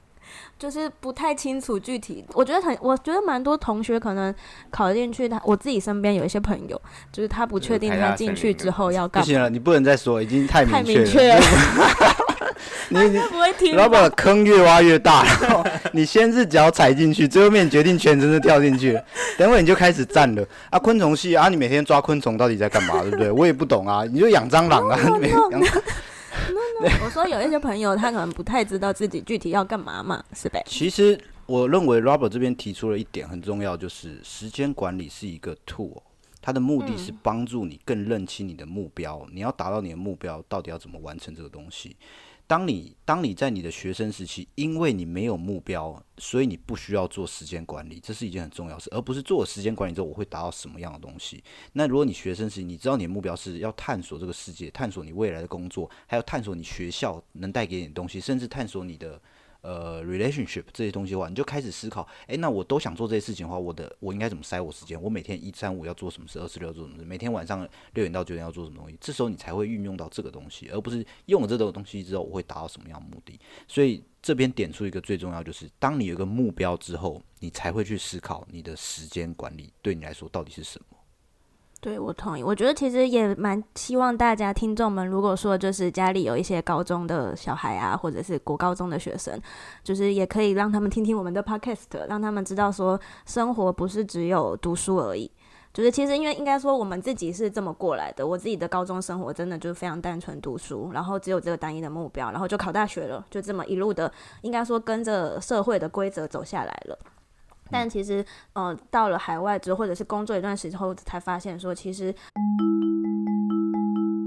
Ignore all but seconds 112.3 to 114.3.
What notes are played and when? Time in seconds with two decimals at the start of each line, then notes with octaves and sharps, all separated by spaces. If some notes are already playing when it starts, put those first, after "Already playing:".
112.36 G#3
112.59 E4
112.82 E4
113.04 G#3
113.27 G#3
113.50 E4
113.74 G#3
113.96 E4